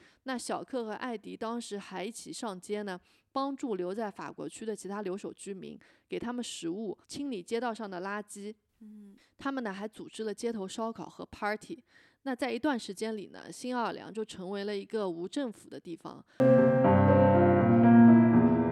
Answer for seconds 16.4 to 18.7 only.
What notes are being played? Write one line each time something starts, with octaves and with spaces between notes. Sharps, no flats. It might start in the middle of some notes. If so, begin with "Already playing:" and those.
Already playing: C3 A#3 C4
C3
G2
C4
F4
A#2
A#3
E4
E2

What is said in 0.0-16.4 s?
那小克和艾迪当时还一起上街呢，帮助留在法国区的其他留守居民，给他们食物，清理街道上的垃圾。嗯，他们呢还组织了街头烧烤和 party。那在一段时间里呢，新奥尔良就成为了一个无政府的地方。